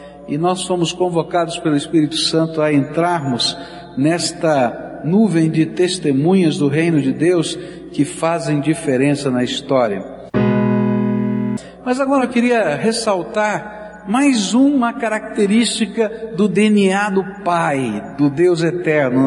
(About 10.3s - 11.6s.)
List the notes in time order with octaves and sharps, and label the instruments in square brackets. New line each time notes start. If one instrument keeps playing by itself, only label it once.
[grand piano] B2 G#3 B3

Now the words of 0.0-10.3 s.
e nós somos convocados pelo Espírito Santo a entrarmos nesta nuvem de testemunhas do reino de Deus que fazem diferença na história.